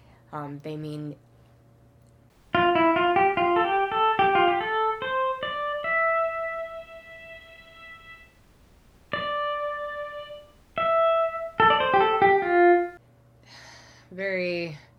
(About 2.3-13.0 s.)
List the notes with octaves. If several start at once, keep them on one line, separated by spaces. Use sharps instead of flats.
F4
E4
F4
G4
F4
A4
G4
A4
G4
F4
G4
A4
C5
D5
E5
D5
E5
A4
D5
C5
G4
A4
G4
F4